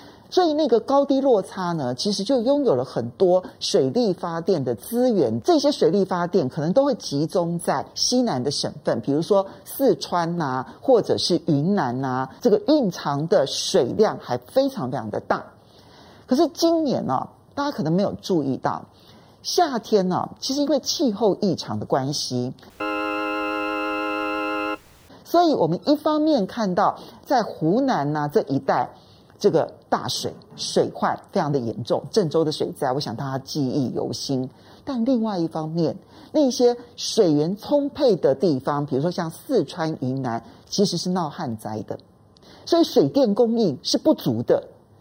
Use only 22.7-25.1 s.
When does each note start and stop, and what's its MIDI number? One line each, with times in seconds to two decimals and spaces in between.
22.80 24.74 63
22.80 24.74 68
22.80 24.74 72
22.80 24.74 88
22.80 24.74 89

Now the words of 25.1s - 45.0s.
所以我们一方面看到在湖南呐、这一带。这个大水水患非常的严重，郑州的水灾，我想大家记忆犹新。但另外一方面，那些水源充沛的地方，比如说像四川、云南，其实是闹旱灾的，所以水电供应是不足的。